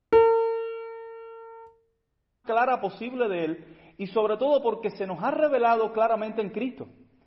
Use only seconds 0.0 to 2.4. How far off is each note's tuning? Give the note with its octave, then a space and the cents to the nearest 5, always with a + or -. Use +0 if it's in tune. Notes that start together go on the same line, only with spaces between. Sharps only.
A#4 -45